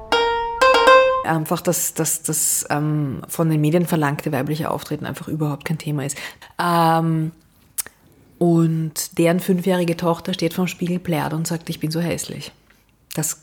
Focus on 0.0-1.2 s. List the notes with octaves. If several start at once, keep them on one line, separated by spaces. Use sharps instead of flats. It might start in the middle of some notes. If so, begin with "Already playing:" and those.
Already playing: A3
A#4
C5
A#4
C5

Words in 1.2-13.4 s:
einfach das, das, das ähm, von den Medien verlangte weibliche Auftreten einfach überhaupt kein Thema ist. Ähm, und deren fünfjährige Tochter steht vorm Spiegel, plärt und sagt, ich bin so hässlich. Das